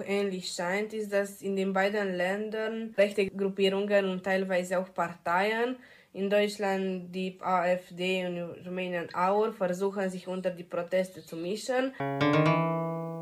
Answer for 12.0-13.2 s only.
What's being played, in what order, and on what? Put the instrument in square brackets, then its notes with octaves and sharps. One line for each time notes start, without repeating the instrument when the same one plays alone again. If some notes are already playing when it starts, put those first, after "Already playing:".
Already playing: [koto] C#3
D3
D#3
E3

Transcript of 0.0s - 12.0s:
ähnlich scheint, ist, dass in den beiden Ländern rechte Gruppierungen und teilweise auch Parteien, in Deutschland die AfD und in Rumänien auch, versuchen sich unter die Proteste zu mischen.